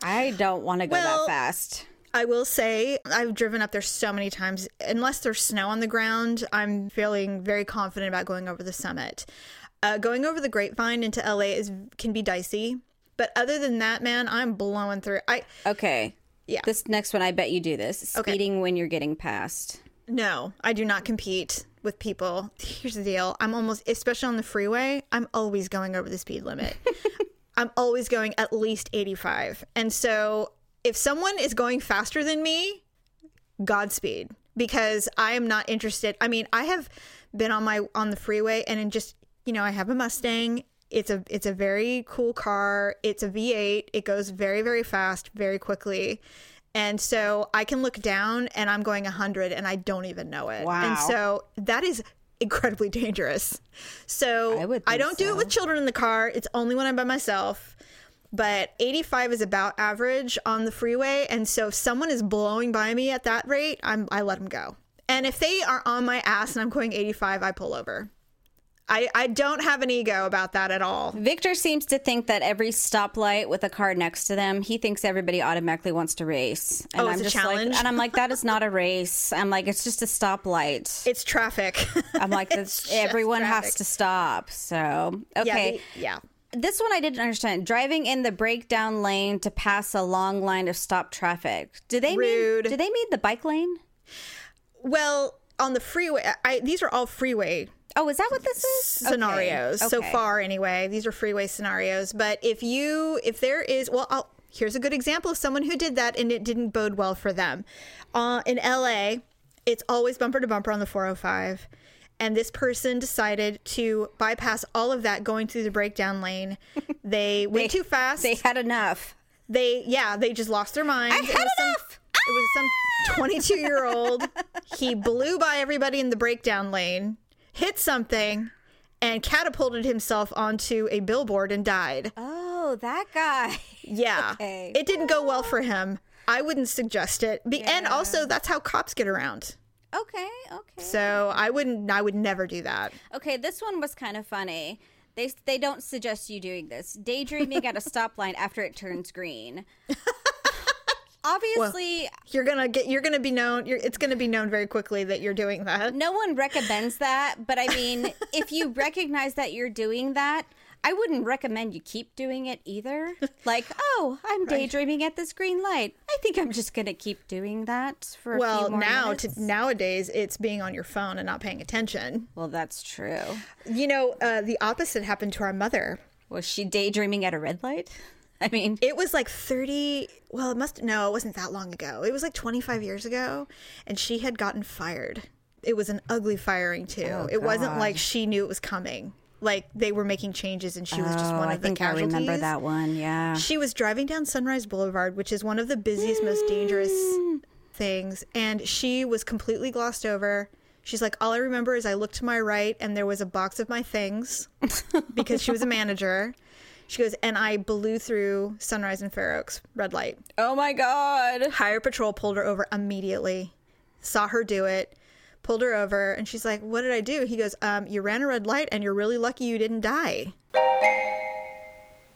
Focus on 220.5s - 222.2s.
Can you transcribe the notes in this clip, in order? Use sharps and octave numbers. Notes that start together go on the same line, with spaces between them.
C5 D#5 G5 A#5
D#5 G#5 C7 C#7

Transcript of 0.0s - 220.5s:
I don't want to go Well, that fast. I will say I've driven up there so many times. Unless there's snow on the ground, I'm feeling very confident about going over the summit. Uh, going over the Grapevine into LA is can be dicey, but other than that, man, I'm blowing through. I Okay. Yeah. This next one I bet you do this. Okay. Speeding when you're getting past. no, I do not compete with people. Here's the deal: I'm almost, especially on the freeway, I'm always going over the speed limit. I'm always going at least 85, and so if someone is going faster than me, Godspeed because I am not interested. I mean, I have been on my on the freeway and in just, you know, I have a Mustang. It's a it's a very cool car. It's a V8. It goes very very fast, very quickly. And so I can look down and I'm going 100 and I don't even know it. Wow. And so that is incredibly dangerous. So I would I don't do it with children in the car. It's only when I'm by myself but 85 is about average on the freeway and so if someone is blowing by me at that rate i'm i let them go and if they are on my ass and i'm going 85 i pull over i i don't have an ego about that at all Victor seems to think that every stoplight with a car next to them, he thinks everybody automatically wants to race. And Oh, it's a just challenge? like, and I'm like, that is not a race. I'm like, it's just a stoplight. it's traffic I'm like, It's that's, just everyone has to stop. So yeah, okay, the- yeah this one I didn't understand. Driving in the breakdown lane to pass a long line of stop traffic. Do they Rude. mean? Do they mean the bike lane? well on the freeway I, these are all freeway Oh, is that what this is? scenarios Okay, so okay. far anyway these are freeway scenarios but if you if there is well I'll, here's a good example of someone who did that and it didn't bode well for them uh, in la it's always bumper to bumper on the 405 and this person decided to bypass all of that going through the breakdown lane. They went too fast. They had enough. they yeah they just lost their minds I've It had was some- enough! it was some ah! 22 year old he blew by everybody in the breakdown lane hit something and catapulted himself onto a billboard and died. Oh, that guy. yeah. Okay. it didn't go well for him. I wouldn't suggest it. Be- and also that's how cops get around Okay, okay. so i wouldn't i would never do that Okay, this one was kind of funny. They they don't suggest you doing this. Daydreaming at a stop line after it turns green. Obviously, you're gonna get you're gonna be known you're, it's gonna be known very quickly that you're doing that no one recommends that, but I mean, if you recognize that you're doing that, I wouldn't recommend you keep doing it either. Like, oh, I'm daydreaming at this green light. I think I'm just going to keep doing that for a well few more now to nowadays it's being on your phone and not paying attention well, that's true. You know, uh, the opposite happened to our mother. Was she daydreaming at a red light? I mean, It was like 30, well, it must, no, it wasn't that long ago. It was like 25 years ago, and she had gotten fired. It was an ugly firing, too. Oh, it wasn't like she knew it was coming. Like they were making changes, and she was just oh, one of I the think I remember that one. Yeah. She was driving down Sunrise Boulevard, which is one of the busiest, most dangerous mm. things, and she was completely glossed over. She's like, all I remember is I looked to my right and there was a box of my things because she was a manager. She goes, and I blew through Sunrise and Fair Oaks red light. Oh my god. Higher patrol pulled her over immediately, saw her do it, pulled her over, and she's like, What did I do? He goes, um, You ran a red light and you're really lucky you didn't die